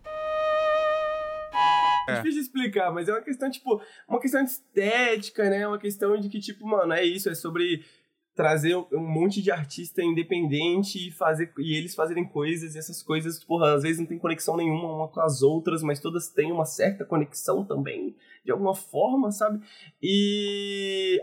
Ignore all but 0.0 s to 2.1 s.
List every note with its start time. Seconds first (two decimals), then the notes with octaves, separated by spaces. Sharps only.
0.11 D#5
1.55 G#5 B5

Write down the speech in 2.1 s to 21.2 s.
é difícil de explicar, mas é uma questão, tipo, uma questão de estética, né? Uma questão de que, tipo, mano, é isso, é sobre trazer um monte de artista independente e fazer e eles fazerem coisas e essas coisas, porra, às vezes não tem conexão nenhuma uma com as outras, mas todas têm uma certa conexão também, de alguma forma, sabe? E